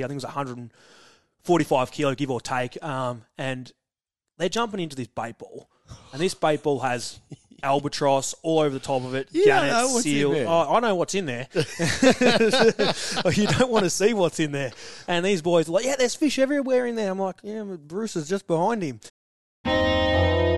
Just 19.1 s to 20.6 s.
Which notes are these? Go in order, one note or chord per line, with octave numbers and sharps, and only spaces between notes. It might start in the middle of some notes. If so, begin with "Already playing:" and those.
D#1 F#2 A#3 C4 D#4
F2 E3 F3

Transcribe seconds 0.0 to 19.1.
I think it was 145 kilo, give or take. Um, and they're jumping into this bait ball, and this bait ball has albatross all over the top of it, You don't know what's in seal. there. Oh, I know what's in there. you don't want to see what's in there. And these boys are like, yeah, there's fish everywhere in there. I'm like, yeah, Bruce is just behind him.